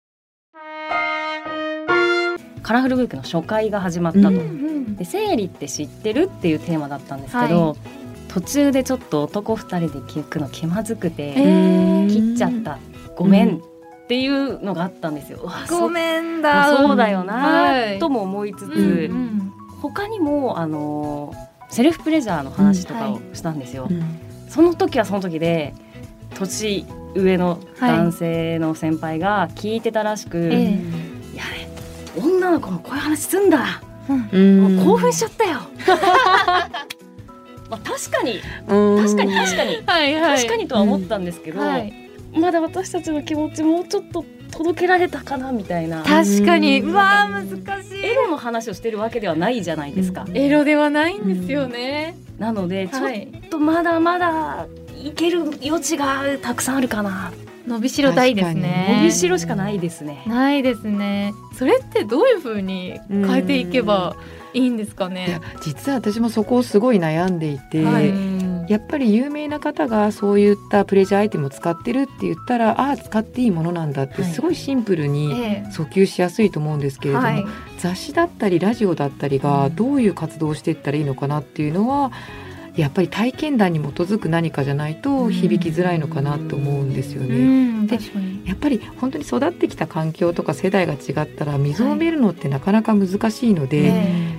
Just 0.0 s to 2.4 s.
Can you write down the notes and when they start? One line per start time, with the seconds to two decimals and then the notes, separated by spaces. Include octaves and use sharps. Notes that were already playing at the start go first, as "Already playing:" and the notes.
0.56 D#4
0.90 F5 D#6
1.45 D#4 D#5
1.89 F4 A#4 F5 C#6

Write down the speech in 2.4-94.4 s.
カラフルブーケの初回が始まったと。うんうん。で生理って知ってるっていうテーマだったんですけど、途中でちょっと男2人で聞くの気まずくて、えー。切っちゃった。ごめんっていうのがあったんですよ。ごめんそだそうだよな、はい。とも思いつつ、うんうん。他にもあのセルフプレジャーの話とかをしたんですよ。その時はその時で年上の男性の先輩が聞いてたらしく、ええ。いやね女の子もこういう話すんだ、うん。興奮しちゃったよ。まあ確かに。確かに確かに。はいはい。確かにとは思ったんですけど、はい、まだ私たちの気持ちもうちょっと届けられたかなみたいな。確かに。うん。うわー難しい。エロの話をしてるわけではないじゃないですか。うんエロではないんですよね、なのでちょっはいとまだまだいける余地がたくさんあるかな伸びしろ大ですね。伸びしろしかないですね。ないですね。それってどういう風に変えていけばいいんですかいやね実は私もそこをすごい悩んでいて、はい。やっぱり有名な方がそういったプレジャーアイテムを使ってるって言ったらああ使っていいものなんだってはい。すごいシンプルにえ訴求しやすいと思うんですけれども、えはい。雑誌だったりラジオだったりがどういう活動をしていったらいいのかなっていうのはやっぱり体験談に基づく何かじゃないと響きづらいのかなと思うんですようね。でやっぱり本当に育ってきた環境とか世代が違ったら溝を埋めるのってなかなか難しいので、え。